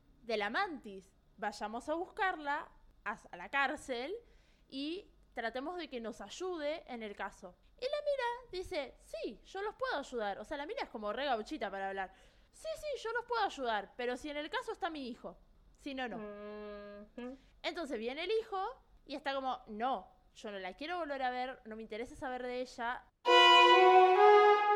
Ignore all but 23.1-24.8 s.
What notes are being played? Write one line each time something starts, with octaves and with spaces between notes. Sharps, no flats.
F4 B4
F#4
G#4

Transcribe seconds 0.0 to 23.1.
de la mantis. Vayamos a buscarla a, a la cárcel y tratemos de que nos ayude en el caso. Y la mina dice, sí, yo los puedo ayudar. O sea, la mina es como re gauchita para hablar. Sí, sí, yo los puedo ayudar, pero si en el caso está mi hijo. Si no, no. Entonces viene el hijo y está como, no, yo no la quiero volver a ver, no me interesa saber de ella.